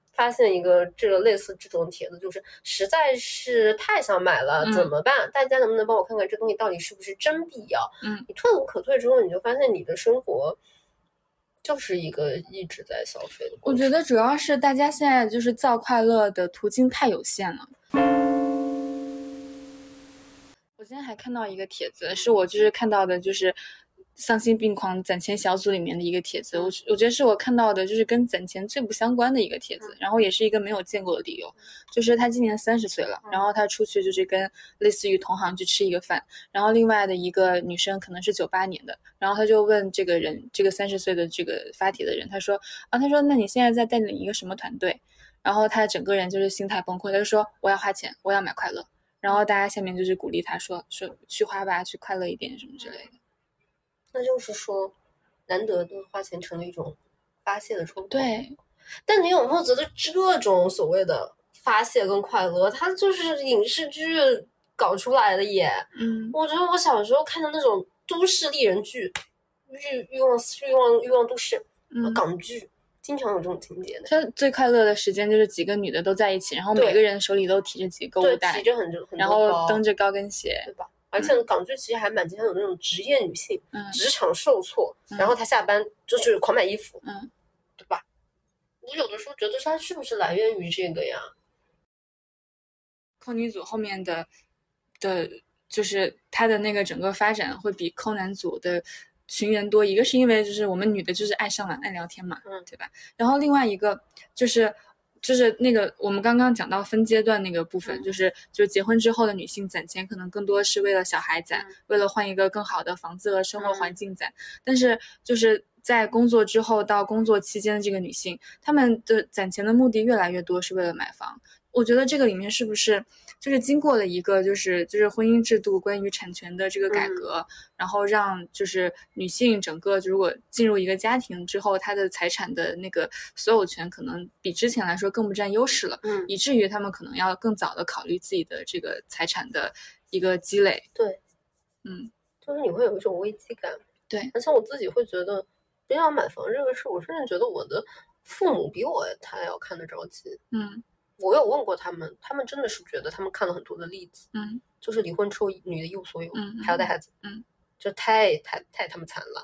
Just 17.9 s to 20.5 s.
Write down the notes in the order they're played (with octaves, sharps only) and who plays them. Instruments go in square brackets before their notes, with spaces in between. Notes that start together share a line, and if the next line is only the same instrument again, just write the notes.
[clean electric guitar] C#4 D4 A4 C5 F5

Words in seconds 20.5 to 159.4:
我今天还看到一个帖子，是我就是看到的，就是。丧心病狂攒钱小组里面的一个帖子，我我觉得是我看到的，就是跟攒钱最不相关的一个帖子，然后也是一个没有见过的理由，就是他今年三十岁了，然后他出去就是跟类似于同行去吃一个饭，然后另外的一个女生可能是九八年的，然后他就问这个人，这个三十岁的这个发帖的人，他说啊，他说那你现在在带领一个什么团队？然后他整个人就是心态崩溃，他就说我要花钱，我要买快乐，然后大家下面就是鼓励他说说去花吧，去快乐一点什么之类的。那就是说，难得的花钱成了一种发泄的冲动。对，但你有没有觉得这种所谓的发泄跟快乐，它就是影视剧搞出来的耶？嗯，我觉得我小时候看的那种都市丽人剧，欲欲望欲望欲望都市，港剧经常有这种情节的。它最快乐的时间就是几个女的都在一起，然后每个人手里都提着几个购物袋，提着很很然后蹬着高跟鞋，对吧？而且港剧其实还蛮经常有那种职业女性，职场受挫，然后她下班就是狂买衣服，嗯，对吧？我有的时候觉得它是不是来源于这个呀？抠女组后面的的，就是她的那个整个发展会比抠男组的群人多。一个是因为就是我们女的就是爱上网爱聊天嘛，嗯，对吧？然后另外一个就是。就是那个我们刚刚讲到分阶段那个部分，就是就是结婚之后的女性攒钱，可能更多是为了小孩攒，为了换一个更好的房子和生活环境攒。但是就是在工作之后到工作期间的这个女性，她们的攒钱的目的越来越多是为了买房。我觉得这个里面是不是就是经过了一个就是就是婚姻制度关于产权的这个改革，然后让就是女性整个如果进入一个家庭之后，她的财产的那个所有权可能比之前来说更不占优势了，嗯，以至于他们可能要更早的考虑自己的这个财产的一个积累。对，嗯，就是你会有一种危机感。对，而且我自己会觉得，真要买房这个事，我甚至觉得我的父母比我他要看得着急。嗯我有问过他们，他们真的是觉得他们看了很多的例子，嗯。就是离婚之后女的一无所有，嗯还要带孩子，嗯，就太太太他们惨了。